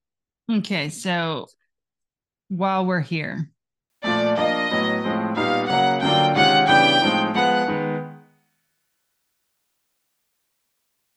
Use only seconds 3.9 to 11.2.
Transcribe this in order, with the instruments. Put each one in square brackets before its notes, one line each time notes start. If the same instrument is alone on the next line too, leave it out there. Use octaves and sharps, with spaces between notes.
[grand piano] A#2 F3 A3 [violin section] D5
[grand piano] F3 A#3 D4 F4 [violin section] D#5
[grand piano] A2 F#3 B3
A2 F3 G#3 C4
[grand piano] A#2 G3 B3 D#4 [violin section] F5
[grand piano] C#3 F#3 A#3 [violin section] F#5
[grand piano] D3 F#3 A#3 D4 F4 [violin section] G5
[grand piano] C3 D#3 G#3 C#4 F4 [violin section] F#5
[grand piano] C#3 E3 G3 B3 D4 [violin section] G5
[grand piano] A2 F3 G#3 C4 D#4
[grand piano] F3 G#3 B3 [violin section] F#5
[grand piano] D#3 G#3 B3